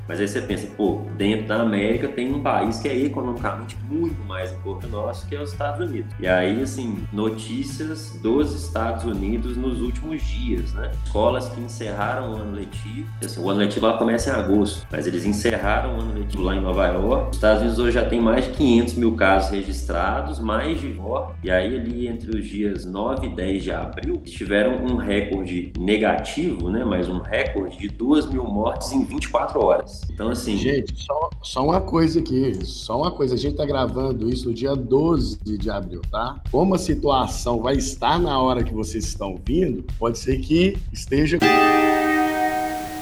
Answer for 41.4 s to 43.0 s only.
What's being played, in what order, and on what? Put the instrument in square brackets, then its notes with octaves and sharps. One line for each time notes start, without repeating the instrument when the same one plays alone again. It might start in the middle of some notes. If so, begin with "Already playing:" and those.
[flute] D#4 [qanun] G4 G#4 A5 [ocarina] F#5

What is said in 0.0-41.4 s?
Mas aí você pensa, pô, dentro da América tem um país que é economicamente muito mais importante nosso, que é os Estados Unidos. E aí, assim, notícias dos Estados Unidos nos últimos dias, né? Escolas que encerraram o ano letivo, assim, o ano letivo lá começa em agosto, mas eles encerraram o ano letivo lá em Nova York. Os Estados Unidos hoje já tem mais de 500 mil casos registrados, mais de morte. E aí, ali entre os dias 9 e 10 de abril, tiveram um recorde negativo, né? Mas um recorde de 2 mil mortes em 24 horas. Então, assim. Gente, só, só uma coisa aqui, só uma coisa. A gente tá gravando isso no dia 12 de abril, tá? Como a situação vai estar na hora que vocês estão vindo, pode ser que esteja